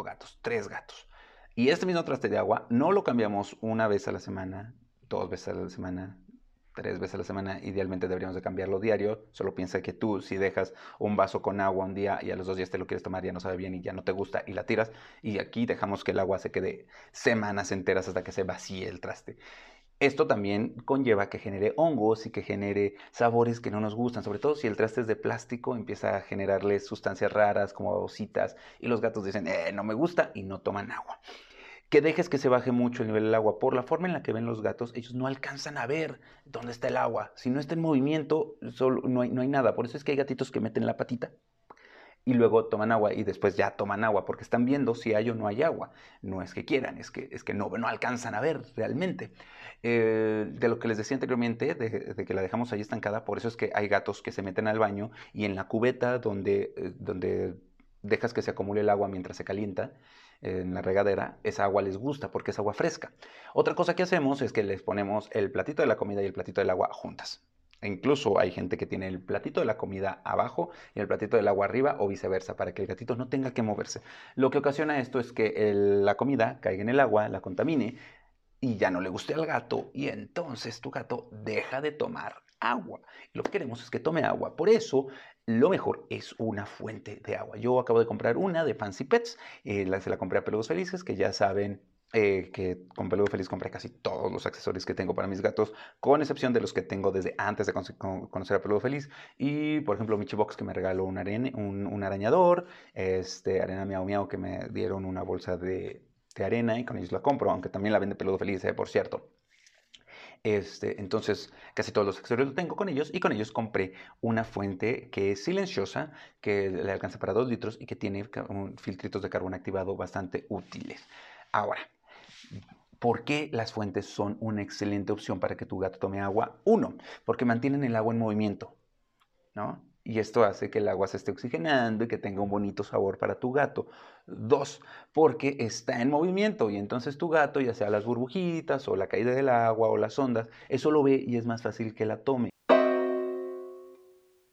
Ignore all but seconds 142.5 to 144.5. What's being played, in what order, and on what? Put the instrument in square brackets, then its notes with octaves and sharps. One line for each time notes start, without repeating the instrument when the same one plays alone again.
[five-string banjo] C4 F#4 C5 D#5 E5